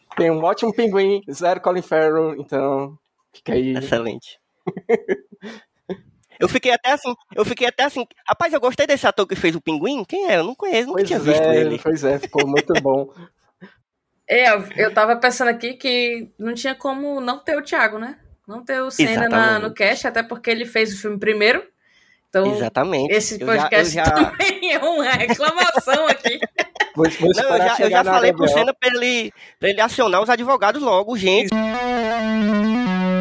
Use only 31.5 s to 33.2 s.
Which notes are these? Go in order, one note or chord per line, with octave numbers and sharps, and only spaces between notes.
A3
B3
A#3
A3
A#3
A3
G#3
A3
G#3
A3
B3
F#3